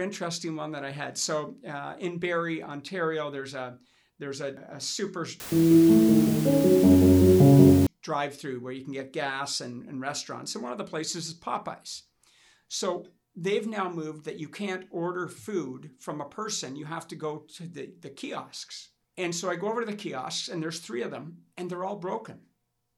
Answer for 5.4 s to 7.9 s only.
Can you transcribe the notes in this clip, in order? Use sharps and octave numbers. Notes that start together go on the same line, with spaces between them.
E3
E4
A3
D#3
D#3
C#4
F#3
F#2
F#2
F#3
C#3
F#2